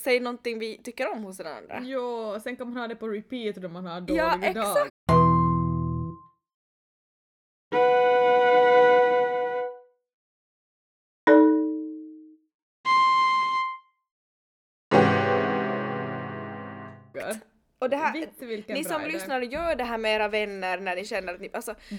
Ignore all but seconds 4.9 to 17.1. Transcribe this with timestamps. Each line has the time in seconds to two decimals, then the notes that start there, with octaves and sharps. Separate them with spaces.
5.09 E2 B2 E3 C6
7.73 B4 F#5
11.27 D#4 A4 D5
12.86 C6
14.91 G#2 C3 E3 C#4 F#4 G4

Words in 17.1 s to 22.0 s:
dagar. Och det här, ni som lyssnar, gör det här med era vänner när ni känner att ni... Alltså,